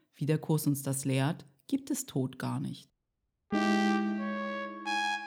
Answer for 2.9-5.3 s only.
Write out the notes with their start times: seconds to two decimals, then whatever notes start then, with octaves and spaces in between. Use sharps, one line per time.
3.52 G#3 D#4 E4 G4
4.19 C#5
4.86 G#5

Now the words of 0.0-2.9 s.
wie der Kurs uns das lehrt, gibt es Tod gar nicht.